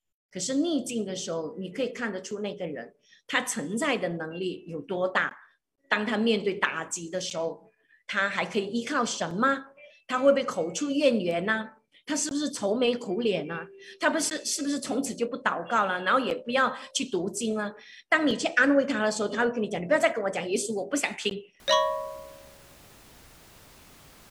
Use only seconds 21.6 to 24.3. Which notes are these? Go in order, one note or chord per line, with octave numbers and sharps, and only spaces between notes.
C#5 D#5 B5 C#6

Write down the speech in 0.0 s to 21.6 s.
可是逆境的时候，你可以看得出那个人他承载的能力有多大。当他面对打击的时候，他还可以依靠什么？他会不会口出怨言呢？他是不是愁眉苦脸呢？他不是是不是从此就不祷告了？然后也不要去读经了？当你去安慰他的时候，他会跟你讲：“你不要再跟我讲耶稣，我不想听。